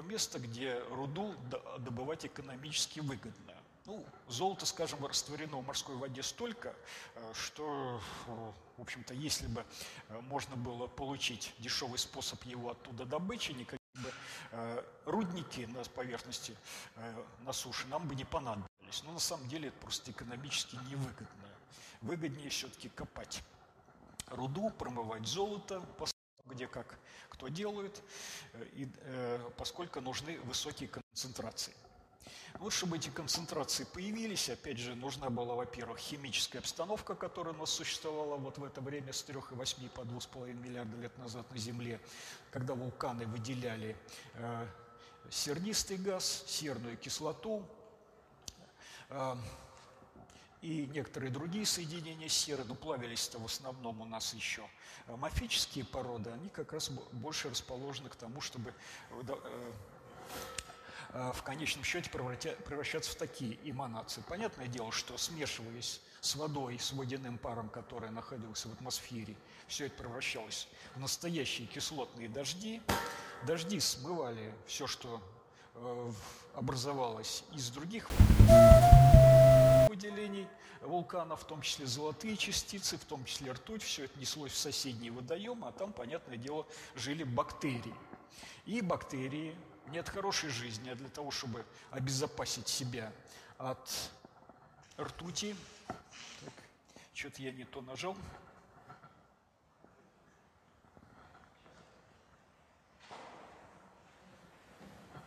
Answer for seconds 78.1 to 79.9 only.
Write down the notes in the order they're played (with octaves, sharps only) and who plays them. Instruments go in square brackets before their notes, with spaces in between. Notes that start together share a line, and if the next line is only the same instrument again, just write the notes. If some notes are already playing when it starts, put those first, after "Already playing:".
[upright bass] G2
G#2
A2
[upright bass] A#2 [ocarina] E5
[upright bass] B2
[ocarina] F5
[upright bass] C3
[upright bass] C3 [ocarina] E5